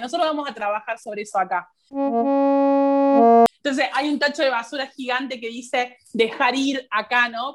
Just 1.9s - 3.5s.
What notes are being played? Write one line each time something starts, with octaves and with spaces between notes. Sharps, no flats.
C#4
A#3
C#4
A#3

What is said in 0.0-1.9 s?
Nosotros vamos a trabajar sobre eso acá.